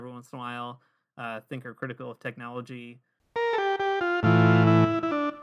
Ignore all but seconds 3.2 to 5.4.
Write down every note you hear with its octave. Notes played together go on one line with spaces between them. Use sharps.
A#4
A4
G4
G4
F4
A2 E3 F4
E4
E4
D4